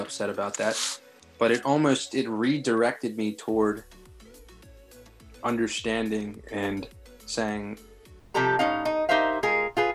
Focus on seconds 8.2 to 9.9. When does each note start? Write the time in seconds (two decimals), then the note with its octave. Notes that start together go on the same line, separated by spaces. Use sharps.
8.34 C3 F3 G3 G4 A4 A#5
8.59 A2 C#4 D#4 F5
8.85 D#4
9.09 D#4 G4 A#4 C5 E5 F5
9.43 G#3 F4 G#4 A#4
9.77 F4 G#4 B4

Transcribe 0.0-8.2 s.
upset about that. But it almost it redirected me toward understanding and saying